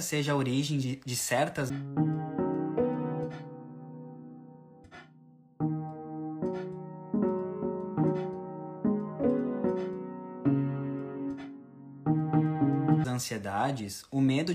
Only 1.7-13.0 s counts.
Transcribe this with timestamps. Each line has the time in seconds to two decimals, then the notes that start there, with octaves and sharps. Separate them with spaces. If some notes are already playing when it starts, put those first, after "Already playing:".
Already playing: C#3
1.97 D#3
2.38 F#3
2.78 B3
5.60 D#3
6.42 F#3
7.13 G#3
7.22 F#3
7.62 F#3
7.97 D#3
8.03 F#3
8.84 G#3
9.20 C#4
9.24 B3
9.64 F#3
10.45 C#3
12.06 D#3
12.33 D#3
12.61 C#3
12.88 D#3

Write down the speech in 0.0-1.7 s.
seja a origem de, de, certas